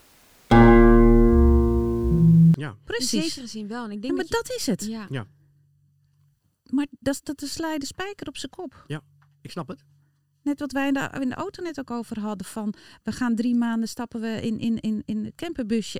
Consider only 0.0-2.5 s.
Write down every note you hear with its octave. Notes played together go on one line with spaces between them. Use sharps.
D1 A#2
C#2
B1
E3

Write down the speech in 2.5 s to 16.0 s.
Ja, in Precies. zekere zin wel. En ik Ja, denk maar dat, dat is het. ja, Maar dat, is- dat is sla je de spijker op zijn kop. ik snap het. Net wat wij in de, in de auto net ook over hadden. Van we gaan drie maanden stappen we in, in, in, in het camperbusje.